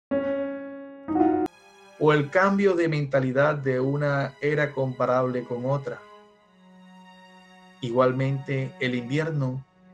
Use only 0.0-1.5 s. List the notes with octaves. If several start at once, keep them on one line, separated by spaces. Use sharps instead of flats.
C#4
D#4
F#4
F4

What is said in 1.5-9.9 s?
O el cambio de mentalidad de una era comparable con otra. Igualmente, el invierno